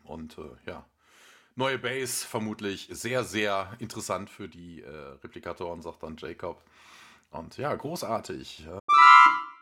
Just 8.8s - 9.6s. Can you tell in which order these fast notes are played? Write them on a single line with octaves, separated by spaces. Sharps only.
D6 E6 B5 F6 C6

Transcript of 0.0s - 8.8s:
Und äh, ja, neue Base vermutlich sehr, sehr interessant für die äh, Replikatoren, sagt dann Jacob. Und ja, großartig.